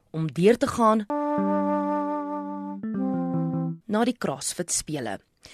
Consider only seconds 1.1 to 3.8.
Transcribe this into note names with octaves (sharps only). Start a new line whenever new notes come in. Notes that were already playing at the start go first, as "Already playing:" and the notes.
Already playing: D4
G3
A3
G3 C4
F3
E3
E3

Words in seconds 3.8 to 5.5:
na die CrossFit spele.